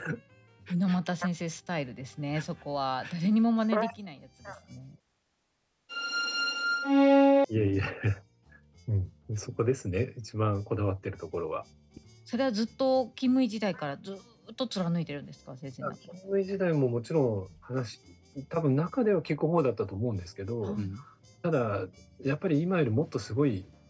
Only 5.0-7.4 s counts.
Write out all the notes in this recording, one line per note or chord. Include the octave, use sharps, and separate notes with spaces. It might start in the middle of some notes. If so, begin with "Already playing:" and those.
F6
C#4